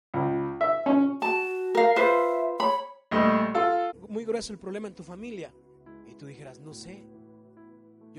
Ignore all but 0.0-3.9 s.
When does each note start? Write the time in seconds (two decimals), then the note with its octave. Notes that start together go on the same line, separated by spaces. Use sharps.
0.14 C#2
0.61 E5
0.86 C#4
1.22 F#4 A5
1.75 A#4 F5
1.96 F4 B4 C5 E5
2.60 C#5 B5
3.11 A#1 G3 A3 D#5
3.55 F4 A4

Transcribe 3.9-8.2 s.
muy grueso el problema en tu familia. Y tú dijeras, no sé, yo